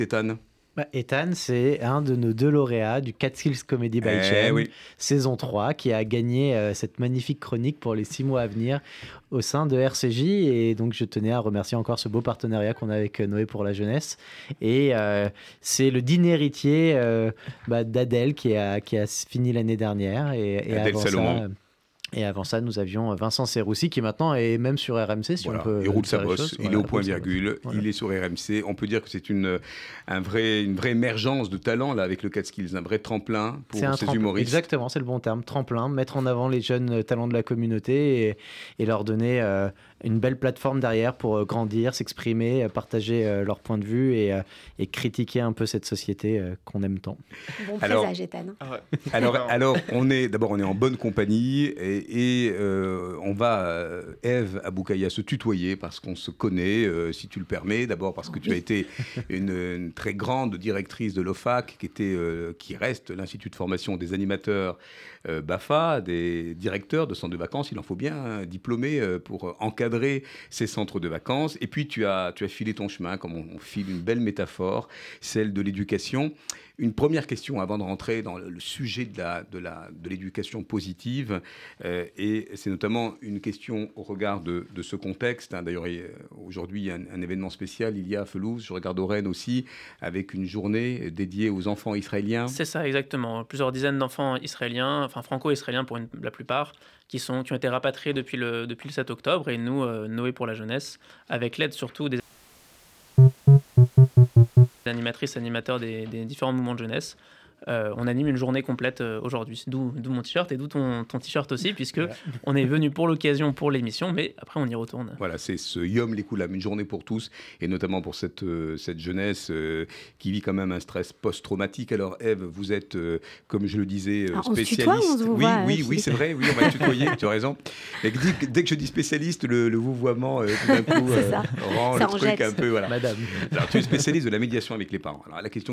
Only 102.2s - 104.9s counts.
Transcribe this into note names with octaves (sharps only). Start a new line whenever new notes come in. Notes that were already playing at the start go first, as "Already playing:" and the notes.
C3
C#3
B2
C3
B2
A#2
B2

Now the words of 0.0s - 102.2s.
Ethan bah, Ethan, c'est un de nos deux lauréats du Catskills Comedy by eh saison 3, qui a gagné euh, cette magnifique chronique pour les six mois à venir au sein de RCJ. Et donc, je tenais à remercier encore ce beau partenariat qu'on a avec euh, Noé pour la jeunesse. Et c'est le digne héritier bah, d'Adèle qui a, qui a fini l'année dernière. Et, et Adèle Salomon. Et avant ça, nous avions Vincent Serroussi qui maintenant est même sur RMC. Si on peut il roule sa bosse, il est au point virgule, il est sur RMC. On peut dire que c'est une, un vrai, une vraie émergence de talent là avec le Catskills, un vrai tremplin pour ces humoristes. Exactement, c'est le bon terme, tremplin, mettre en avant les jeunes talents de la communauté et, et leur donner euh, une belle plateforme derrière pour euh, grandir, s'exprimer, euh, partager euh, leur point de vue et, et, critiquer un peu cette société qu'on aime tant. Bon alors, présage, Ethan. Ah alors, alors, on est d'abord on est en bonne compagnie et et on va, Eve Aboukaya, se tutoyer parce qu'on se connaît, si tu le permets. D'abord parce que tu as été une, très grande directrice de l'OFAC, qui, était, qui reste l'Institut de formation des animateurs BAFA, des directeurs de centres de vacances. Il en faut bien un diplômé pour encadrer ces centres de vacances. Et puis tu as, tu as filé ton chemin, comme on, on file une belle métaphore, celle de l'éducation. Une première question avant de rentrer dans le sujet de, l'éducation positive, euh, et c'est notamment une question au regard de, ce contexte. Hein. D'ailleurs, aujourd'hui, a un, événement spécial, il y a à Felouz, je regarde au Rennes aussi, avec une journée dédiée aux enfants israéliens. C'est ça, exactement. Plusieurs dizaines d'enfants israéliens, enfin franco-israéliens pour la plupart, qui, ont été rapatriés depuis le, depuis le 7 octobre, et nous, euh, Noé pour la jeunesse, avec l'aide surtout des